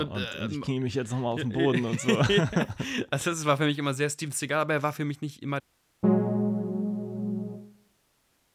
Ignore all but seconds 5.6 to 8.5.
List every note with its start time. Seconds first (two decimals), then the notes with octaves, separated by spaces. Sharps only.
6.03 A#2 F#3 G#3